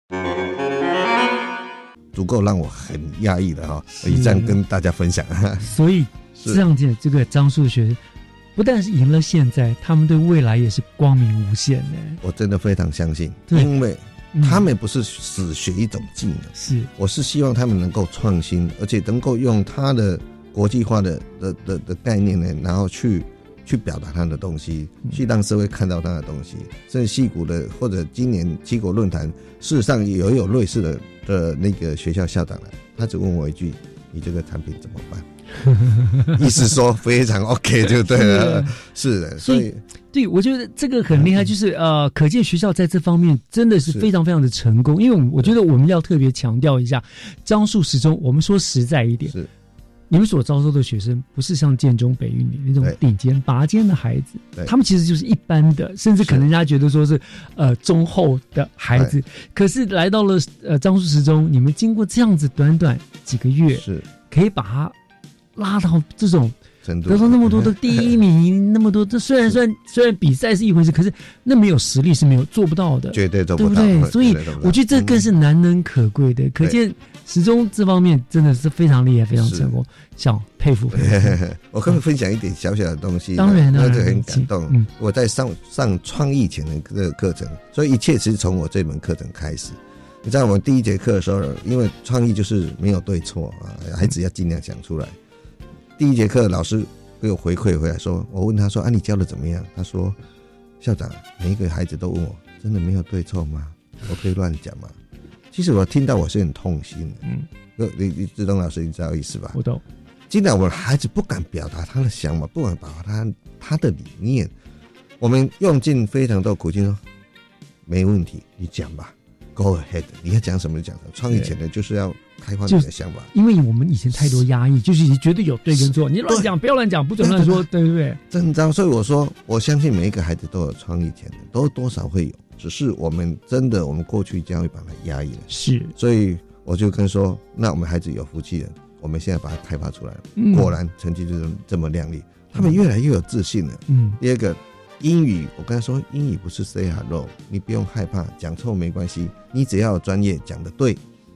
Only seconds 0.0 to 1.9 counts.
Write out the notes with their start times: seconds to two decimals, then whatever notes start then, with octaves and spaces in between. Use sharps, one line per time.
0.12 F#2
0.24 F2
0.35 F#2
0.58 C#3
0.70 C#3
0.82 F3
0.94 F#3
1.05 A#3
1.17 B3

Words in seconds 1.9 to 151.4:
足够让我很压抑的哈，以这样跟大家分享。所以这样子，这个张数学不但是赢了现在，他们对未来也是光明无限的。我真的非常相信，因为他们不是只学一种技能，是我是希望他们能够创新，而且能够用他的国际化的的的的概念呢，然后去。去表达他的东西，去让社会看到他的东西。甚至戏谷的，或者今年七国论坛，事实上也有类似的的那个学校校长来，他只问我一句：“你这个产品怎么办？” 意思说非常 OK 就对了。是的，所以对我觉得这个很厉害，就是呃，可见学校在这方面真的是非常非常的成功。因为我觉得我们要特别强调一下，张树始终我们说实在一点。是。你们所招收的学生不是像建中、北运里那种顶尖拔尖的孩子，他们其实就是一般的，甚至可能人家觉得说是呃中后的孩子。可是来到了呃樟树十中，你们经过这样子短短几个月，是可以把他拉到这种。得到那么多的第一名，那么多，这 虽然虽然虽然比赛是一回事，可是那没有实力是没有做不到的，绝对做不到，对不对？所以我觉得这更是难能可贵的。可见始终这方面真的是非常厉害，非常成功，想佩服。我可以分享一点小小的东西，当然那就很感动。我在上上创意前的这个课程，所以一切其实从我这门课程开始。你在我们第一节课的时候，因为创意就是没有对错啊，孩子要尽量讲出来。第一节课，老师给我回馈回来说，我问他说：“啊，你教的怎么样？”他说：“校长，每一个孩子都问我，真的没有对错吗？我可以乱讲吗？”其实我听到我是很痛心的。嗯，你你志东老师，你知道意思吧？我懂。既然我的孩子不敢表达他的想法，不敢表达他他的理念，我们用尽非常多苦心说，没问题，你讲吧。Go ahead，你要讲什么就讲什么。创意前的就是要开放你的想法，因为我们以前太多压抑，就是你觉得有对跟错，你乱讲不要乱讲，不准乱说，对不对？正常，所以我说，我相信每一个孩子都有创意潜能，都多少会有，只是我们真的，我们过去将会把它压抑了。是，所以我就跟说，那我们孩子有福气了，我们现在把它开发出来了，果然成绩就是这么亮丽，他们越来越有自信了。嗯，第二个。英语，我跟他说，英语不是 say hello，你不用害怕，讲错没关系，你只要专业讲的对，